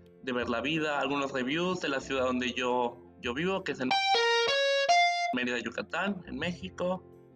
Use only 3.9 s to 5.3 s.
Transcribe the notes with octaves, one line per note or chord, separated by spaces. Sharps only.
G5
A#4
C#5
F5